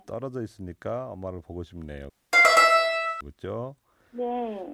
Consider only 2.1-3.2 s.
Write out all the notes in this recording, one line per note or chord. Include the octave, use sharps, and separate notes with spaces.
F5
E5
E5